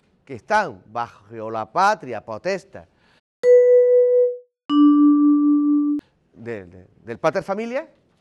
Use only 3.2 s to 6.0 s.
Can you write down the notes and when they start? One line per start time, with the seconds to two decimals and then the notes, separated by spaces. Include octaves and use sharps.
3.43 B4
4.70 D4